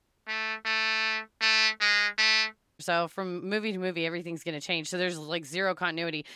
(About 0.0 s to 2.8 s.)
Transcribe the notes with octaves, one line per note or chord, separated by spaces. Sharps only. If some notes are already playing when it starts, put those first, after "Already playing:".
A3
A3
A3
G#3
A3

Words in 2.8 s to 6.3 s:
So from movie to movie, everything's going to change. So there's like zero continuity.